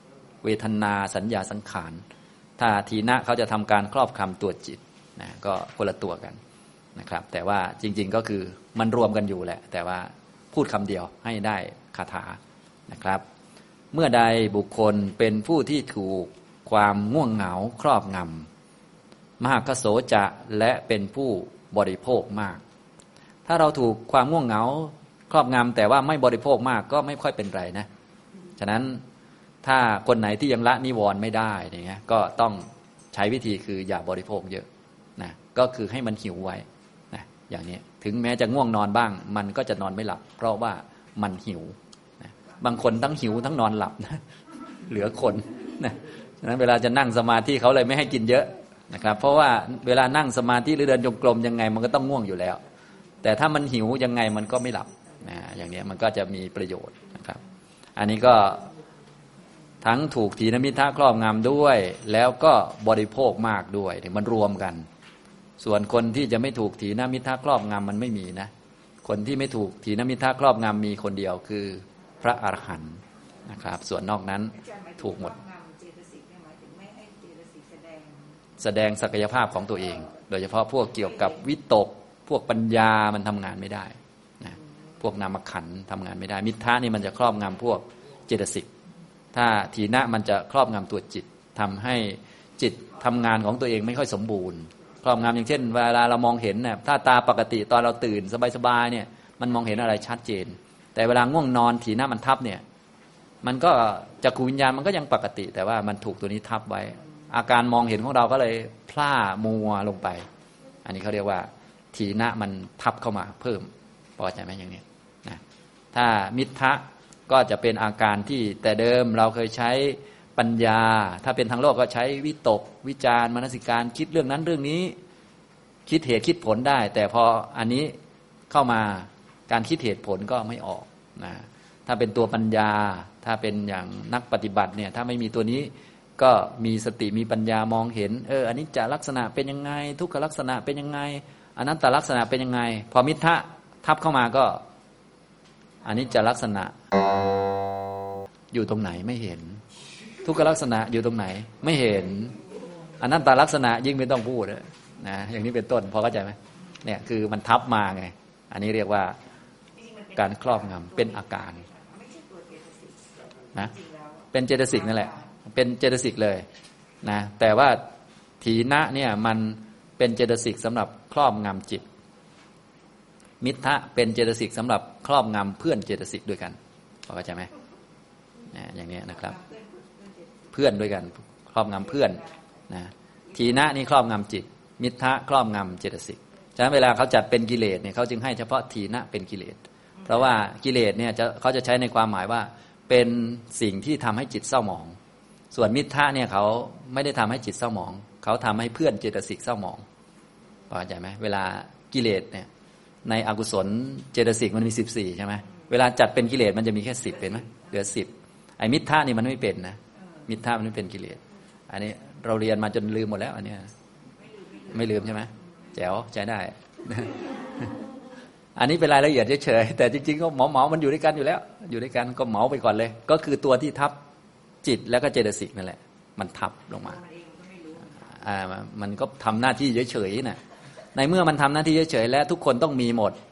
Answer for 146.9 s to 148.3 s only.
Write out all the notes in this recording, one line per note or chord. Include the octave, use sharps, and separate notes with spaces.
G2